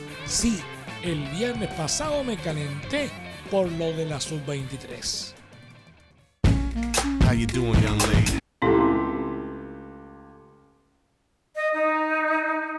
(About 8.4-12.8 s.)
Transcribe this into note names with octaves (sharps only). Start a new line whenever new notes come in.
C#2 A3 C4 E4 G4
D#5
D#4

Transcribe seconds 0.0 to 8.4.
Sí, el viernes pasado me calenté por lo de la sub-23. How you doing, young lady?